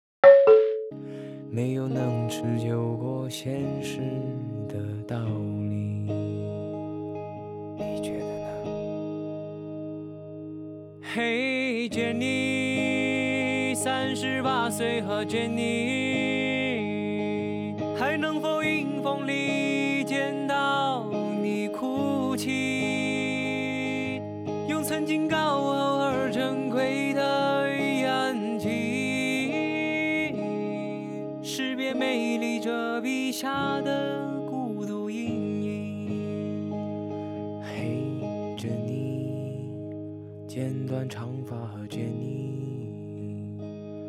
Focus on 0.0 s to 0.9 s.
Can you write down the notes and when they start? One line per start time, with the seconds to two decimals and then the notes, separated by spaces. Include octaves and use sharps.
0.24 C#5
0.47 A4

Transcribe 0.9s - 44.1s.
没有能持久过现实的道理。你觉得呢？嘿，杰尼，三十八岁和杰尼。迎风里见到你哭泣，用曾经高傲而珍贵的眼睛，识别美丽这笔下的孤独阴影。嘿，珍妮，剪短长发和剪影，